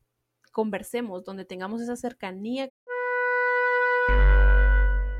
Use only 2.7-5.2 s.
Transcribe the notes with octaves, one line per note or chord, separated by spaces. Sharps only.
B4
G1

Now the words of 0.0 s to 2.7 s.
conversemos, donde tengamos esa cercanía